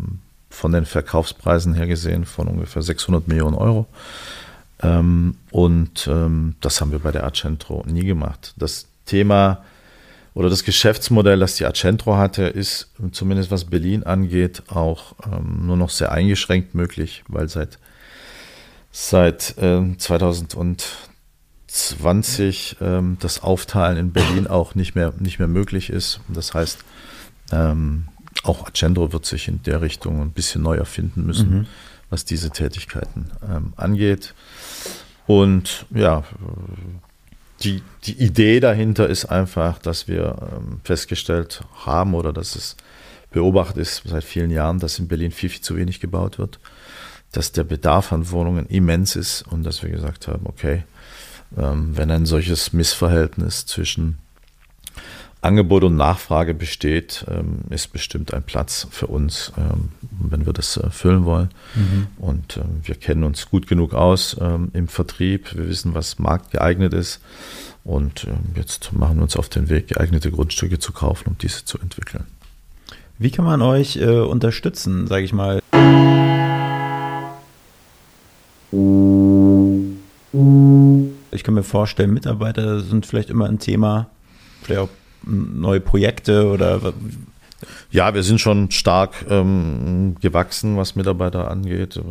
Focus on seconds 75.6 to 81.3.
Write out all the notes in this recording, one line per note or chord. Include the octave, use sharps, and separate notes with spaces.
C#3 E3
G2
C#3